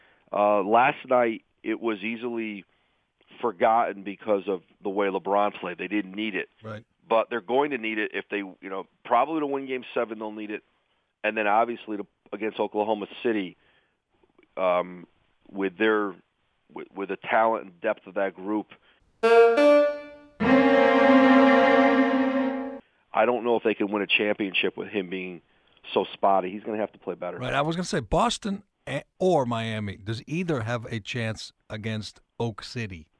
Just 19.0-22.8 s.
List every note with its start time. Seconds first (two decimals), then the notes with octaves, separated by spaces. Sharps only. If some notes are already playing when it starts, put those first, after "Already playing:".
19.23 A#3
19.57 D4
20.43 A#3 C4 C#4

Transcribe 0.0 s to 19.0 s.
Uh, last night it was easily forgotten because of the way LeBron played. They didn't need it, right? But they're going to need it if they, you know, probably to win Game Seven they'll need it, and then obviously to, against Oklahoma City, um, with their with, with the talent and depth of that group,